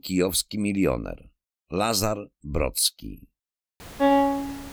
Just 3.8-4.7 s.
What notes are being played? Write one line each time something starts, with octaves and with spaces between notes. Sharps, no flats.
C#4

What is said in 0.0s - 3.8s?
kijowski milioner Lazar Brocki